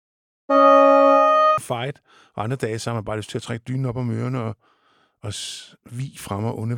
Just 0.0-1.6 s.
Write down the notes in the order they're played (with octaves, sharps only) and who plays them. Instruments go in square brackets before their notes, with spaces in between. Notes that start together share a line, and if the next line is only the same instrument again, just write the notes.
[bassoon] C#4 [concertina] D#5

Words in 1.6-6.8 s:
fight, og andre dage så har man bare lyst til at trække dynen op om ørerne og, og vi frem og onde